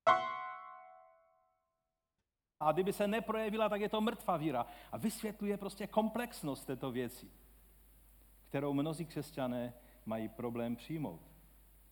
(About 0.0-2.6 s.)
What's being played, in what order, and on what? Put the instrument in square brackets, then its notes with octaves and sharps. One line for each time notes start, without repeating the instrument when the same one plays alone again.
[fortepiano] E5 F#5 C6 C#6